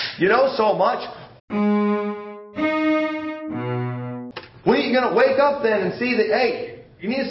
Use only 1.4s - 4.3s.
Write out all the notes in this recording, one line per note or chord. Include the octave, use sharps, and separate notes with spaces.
G#3
D#4
B2